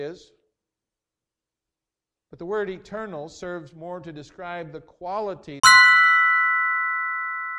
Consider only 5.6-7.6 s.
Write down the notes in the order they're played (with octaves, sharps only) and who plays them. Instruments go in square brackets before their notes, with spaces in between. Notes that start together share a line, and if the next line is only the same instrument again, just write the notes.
[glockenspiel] C6 E6 F#6 B6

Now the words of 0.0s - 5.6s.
is. But the word eternal serves more to describe the quality